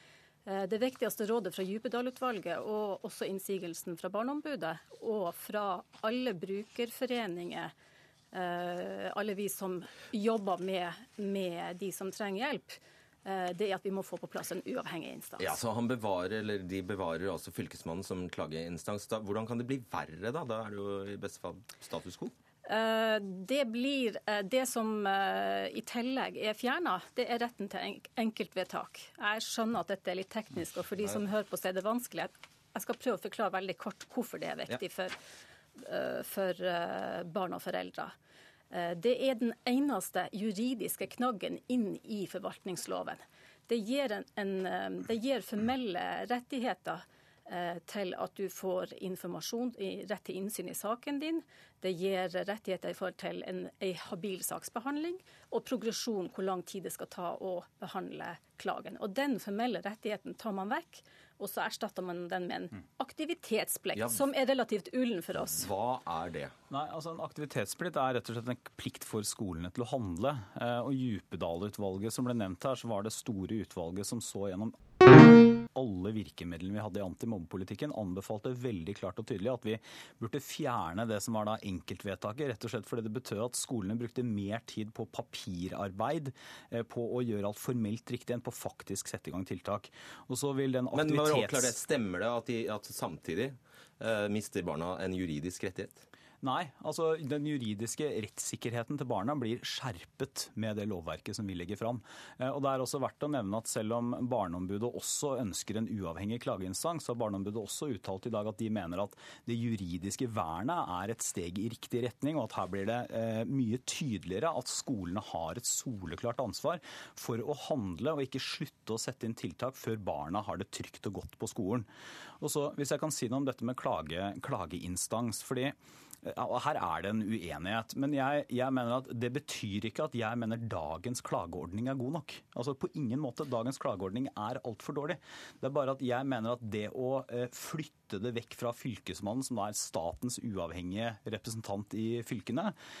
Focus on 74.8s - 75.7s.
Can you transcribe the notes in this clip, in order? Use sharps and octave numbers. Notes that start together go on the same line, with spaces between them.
F#4
C3
D#3
A#3